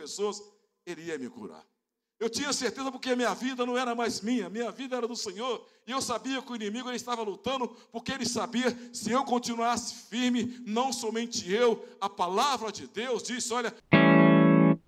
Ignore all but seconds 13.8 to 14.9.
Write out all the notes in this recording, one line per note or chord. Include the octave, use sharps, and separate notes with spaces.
E3 G3 A3 C#4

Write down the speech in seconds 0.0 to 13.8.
pessoas, Ele ia me curar. Eu tinha certeza porque minha vida não era mais minha, minha vida era do Senhor. E eu sabia que o inimigo ele estava lutando, porque ele sabia se eu continuasse firme, não somente eu, a palavra de Deus disse: Olha,